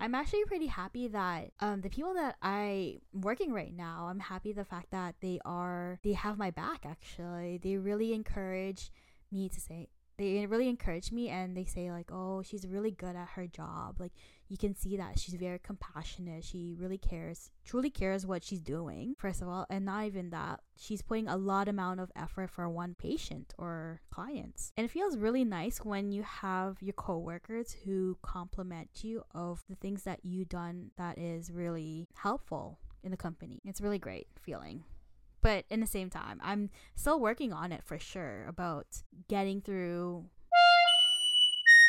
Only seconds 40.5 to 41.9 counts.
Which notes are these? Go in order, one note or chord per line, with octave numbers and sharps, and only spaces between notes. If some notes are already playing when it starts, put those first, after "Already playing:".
F5
F#7
A#6